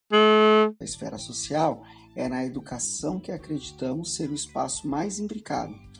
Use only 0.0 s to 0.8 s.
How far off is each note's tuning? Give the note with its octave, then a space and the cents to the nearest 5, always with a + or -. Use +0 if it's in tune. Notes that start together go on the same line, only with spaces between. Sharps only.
A3 -40